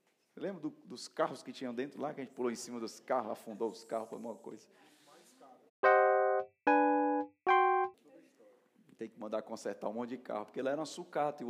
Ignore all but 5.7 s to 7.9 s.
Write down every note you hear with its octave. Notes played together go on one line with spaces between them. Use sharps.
G4 C5 D#5 F#5
D4 B4 G#5
F#4 G5 C6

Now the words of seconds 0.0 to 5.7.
Lembra do, dos carros que tinham dentro lá, que a gente pulou em cima dos carros, afundou os carros, foi uma coisa.